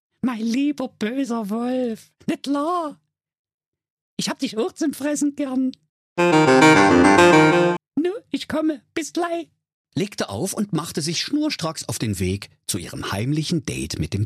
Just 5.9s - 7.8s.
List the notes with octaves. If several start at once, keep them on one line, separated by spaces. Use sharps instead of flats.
F3
D#3
C3
D#3
G2
F2
G2
F3
D#3
F3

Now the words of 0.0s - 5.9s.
Mein lieber böser Wolf. Na klar. Ich hab dich auch zum Fressen gern.